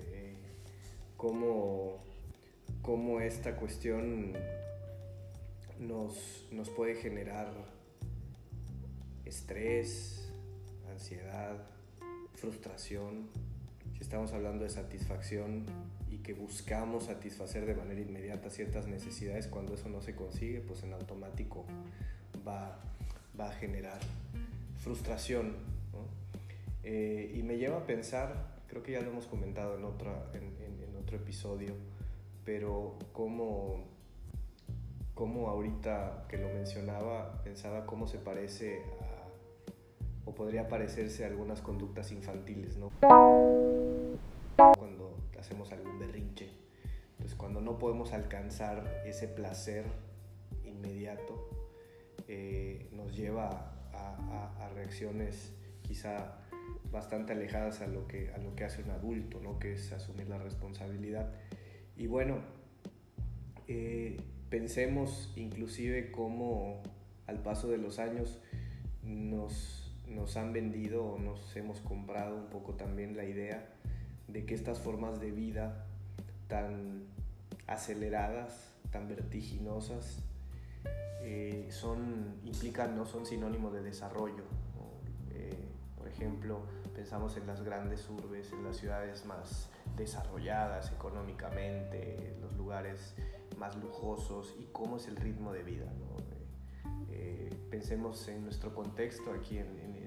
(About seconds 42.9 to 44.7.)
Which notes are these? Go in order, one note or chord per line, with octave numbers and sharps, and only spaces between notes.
C#4
B3 D#4
C#4 E4